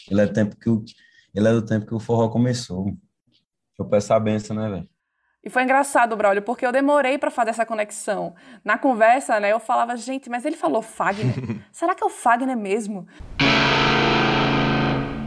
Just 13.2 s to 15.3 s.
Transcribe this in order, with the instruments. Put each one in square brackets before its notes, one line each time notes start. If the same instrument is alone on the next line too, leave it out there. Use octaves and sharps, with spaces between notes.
[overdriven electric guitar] C#3 A3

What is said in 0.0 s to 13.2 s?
Ele é do tempo que o, ele é do tempo que o forró começou. Eu peço a benção, né, velho? E foi engraçado, Braulio, porque eu demorei para fazer essa conexão. Na conversa, né, eu falava, gente, mas ele falou Fagner. Será que é o Fagner mesmo?